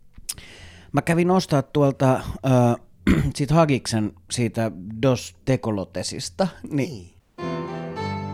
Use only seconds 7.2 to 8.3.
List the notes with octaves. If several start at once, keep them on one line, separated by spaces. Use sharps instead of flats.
E2 C3 E3 F4
E2 E3 G4
G2 D3 A4